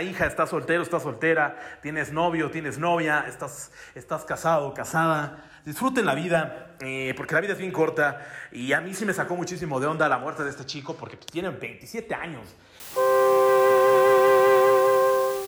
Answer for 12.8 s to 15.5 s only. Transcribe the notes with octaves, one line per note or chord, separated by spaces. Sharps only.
G4 C5